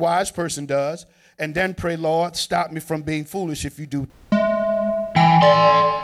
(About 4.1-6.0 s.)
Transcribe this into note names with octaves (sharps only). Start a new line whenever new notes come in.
G#3 E5
E3 G5 G#5
A4 D5 C6